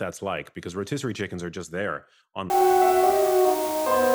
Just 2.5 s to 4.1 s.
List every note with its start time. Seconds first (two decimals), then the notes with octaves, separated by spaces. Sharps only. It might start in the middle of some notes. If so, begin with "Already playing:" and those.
Already playing: F#4 E5 G5
2.61 F#5
2.81 E5
3.03 G4 D#5
3.24 F#4
3.45 D#4
3.86 B3 C5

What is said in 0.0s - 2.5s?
that's like because rotisserie chickens are just there on